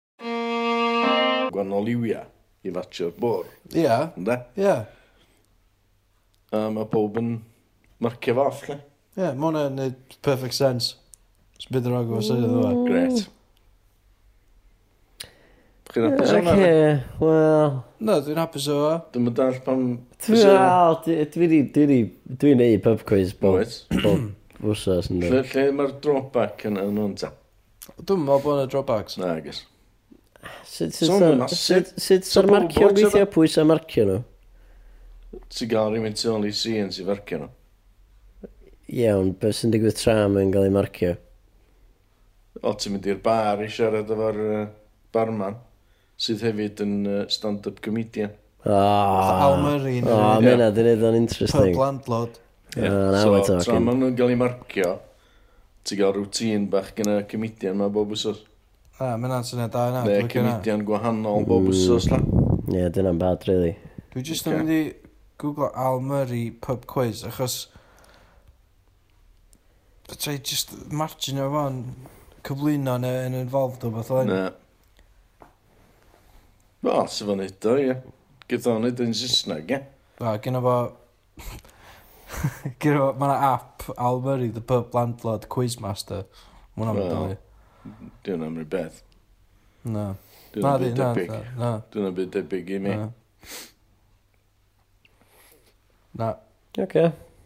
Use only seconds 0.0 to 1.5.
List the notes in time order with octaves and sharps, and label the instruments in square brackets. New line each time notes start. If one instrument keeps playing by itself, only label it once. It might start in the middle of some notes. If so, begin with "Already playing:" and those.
[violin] A#3
[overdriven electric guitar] C4 [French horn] D#5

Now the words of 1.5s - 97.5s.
gwannol liwia, i fatio'r bwr. Ie. Yeah. Ynddo? Ie. Yeah. A mae pob yn marcio fo off, lle. Ie, yeah, mae hwnna'n perfect sense. Sbydder agos, mm. Gret. Dwi'n hapus o'na. Ok, wel... No, dwi'n hapus o. Dwi'n mynd pam... Wel. Dwi'n neud pub quiz bob... Bob wrsos. Lle, lle mae'r drawback yn yn o'n ta? Dwi'n meddwl bod yna drawbacks. Na, agos. Sut sy'n marcio weithio pwy sy'n marcio nhw? Ti'n gael rhywun tu ôl i sy'n sy'n farcio nhw? Iawn, beth sy'n digwydd tra mae'n cael ei marcio? O, ti'n mynd i'r bar i siarad efo'r uh, barman sydd hefyd yn uh, stand-up comedian. Ah, Al Murray. Ah, mae hynna, dyn nhw'n interesting. Pub landlord. Yeah. Uh, so, we're talking. Maen nhw'n cael ei marcio, ti'n gael rŵtín bach gyda comedian ma bob wsos. Ah, mae hynna'n syniad da yna. Ne, comedian gwahanol bob wsos la. Ie, yeah, dyna'n bad, really. Dwi jyst okay. yn mynd i Google Al Murray pub quiz, achos... Fy trai just margin o fan cyflwyno neu yn involved o beth o'n. Wel, sef o'n edo, ie. Gyda Gwyddonyd yn Saesneg, ie. Wel, gen fo... gen efo, mae app Al Murray, The Pub Landlord Quizmaster. Mae hwnna'n well, dod. am rhywbeth. mynd Dwi'n Na. Di hwnna'n byd debyg. Na. Dwi'n am byd debyg i mi. Na. Oce.